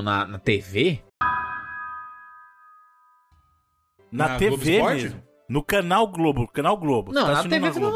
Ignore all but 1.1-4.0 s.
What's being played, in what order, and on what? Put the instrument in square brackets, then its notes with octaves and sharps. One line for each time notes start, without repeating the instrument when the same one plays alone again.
[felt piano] B5 D#6 G6 G#6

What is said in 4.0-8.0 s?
Na, Na TV mesmo. No canal Globo, canal Globo. Não, Tá na TV fica Globo.